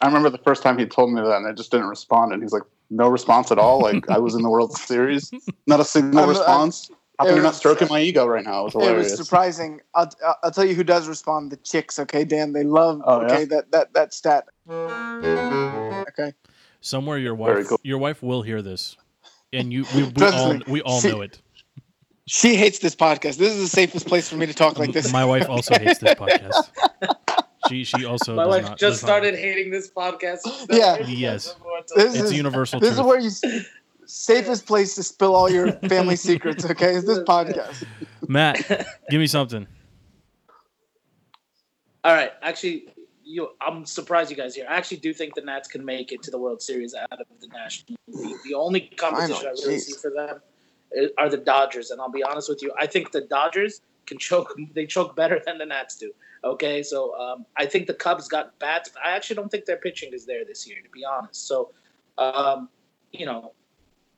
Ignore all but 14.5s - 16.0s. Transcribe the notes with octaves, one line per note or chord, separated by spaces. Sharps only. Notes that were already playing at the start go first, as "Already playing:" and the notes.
E3
A#3
E2
B3
C#3
A2
G3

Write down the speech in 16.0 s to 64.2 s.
Okay, Somewhere your wife cool. your wife will hear this, and you we, we all we all She- know it. she hates this podcast. This is the safest place for me to talk like this. My wife also hates this podcast. She she also My wife not, just does not- started hating this podcast. Yeah. Yes. This It's is universal This truth. is where you safest place to spill all your family secrets. Okay, is this podcast? Matt, give me something. All right, actually, you. I'm surprised you guys here. I actually do think the Nats can make it to the World Series out of the National League. The only competition I, really jeez. see for them are the Dodgers, and I'll be honest with you. I think the Dodgers can choke. They choke better than the Nats do. Okay, so um, I think the Cubs got bats. I actually don't think their pitching is there this year, to be honest. So, um, you know,